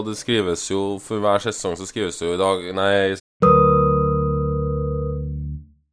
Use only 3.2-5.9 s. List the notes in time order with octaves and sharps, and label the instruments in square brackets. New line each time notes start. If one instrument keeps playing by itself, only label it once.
[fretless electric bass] D2 F#3 [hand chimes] A#4 B4 D#6